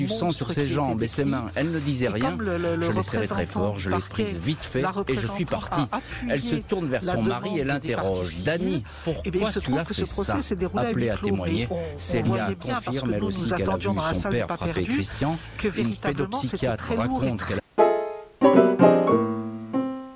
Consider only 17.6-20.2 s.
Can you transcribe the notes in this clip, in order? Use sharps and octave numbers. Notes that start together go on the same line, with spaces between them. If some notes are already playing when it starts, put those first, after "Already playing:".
F4 G#4 A4 D#5 E5
C4 D4 G4 C#5 B5
F#3 G3 A#3 B3 B4 E5
F3 G3 C4 D4 G#4 D#5
A2 A#3 C#6
C4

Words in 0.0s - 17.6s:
du sang sur ses jambes et ses mains. Elle ne disait rien. Je l'ai serrée très fort, je l'ai prise vite fait et je suis parti. Elle se tourne vers son mari et l'interroge. Dany, pourquoi tu as fait ça Appelée à témoigner, Célia confirme elle aussi qu'elle a vu son père frapper Christian. Une pédopsychiatre raconte qu'elle